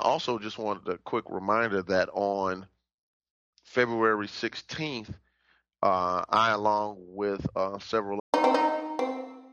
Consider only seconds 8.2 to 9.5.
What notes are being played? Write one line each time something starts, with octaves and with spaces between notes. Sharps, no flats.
D#4
C4
D#4
C4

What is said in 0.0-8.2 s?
also just wanted a quick reminder that on February 16th, uh, I, along with uh, several